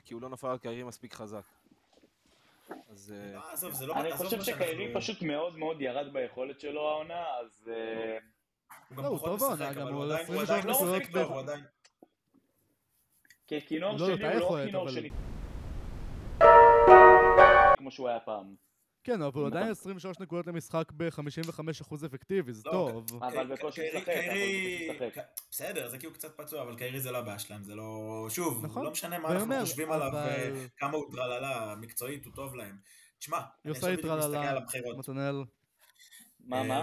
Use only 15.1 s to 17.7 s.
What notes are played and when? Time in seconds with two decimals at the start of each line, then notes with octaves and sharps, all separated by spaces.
16.41 A#4 D5 E5
16.87 F#4 A#4 D#5 F#5
17.38 C#5 D5 F#5 G5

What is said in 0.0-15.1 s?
כי הוא לא נפל על קיירי מספיק חזק. אז אה, לא, עזוב, זה לא... אני חושב שקיירי פשוט מאוד מאוד ירד ביכולת שלו העונה, אז... אה, לא, הוא טוב העונה, גם הוא עדיין- הוא 23 עדיין לא מספיק טוב, הוא עדיין... ככינור לא, שני אותה הוא לא כינור שני